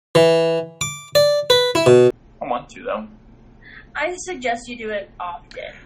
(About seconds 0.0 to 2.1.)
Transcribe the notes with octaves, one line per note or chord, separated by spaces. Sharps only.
E3
D6
D5
B4
E4
B2